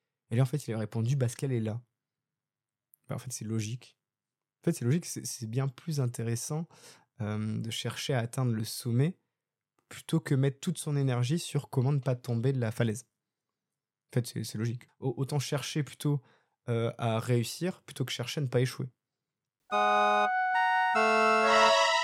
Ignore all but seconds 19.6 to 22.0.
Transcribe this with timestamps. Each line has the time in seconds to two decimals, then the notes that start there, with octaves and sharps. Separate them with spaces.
19.72 G#3 F#5 D#6
20.55 A#5
20.95 A3 F5 E6
21.42 C#5 E5 A#5 B5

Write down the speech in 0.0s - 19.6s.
Et là, en fait, il a répondu Parce qu'elle est là. En fait, c'est logique. En fait, c'est logique, c'est bien plus intéressant de chercher à atteindre le sommet plutôt que mettre toute son énergie sur comment ne pas tomber de la falaise. En fait, c'est logique. Autant chercher plutôt à réussir plutôt que chercher à ne pas échouer.